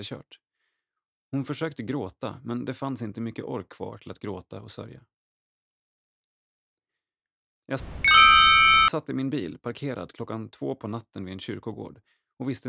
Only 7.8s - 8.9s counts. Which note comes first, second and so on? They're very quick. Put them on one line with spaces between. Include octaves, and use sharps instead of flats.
C#7 G6 D#6 E6 D7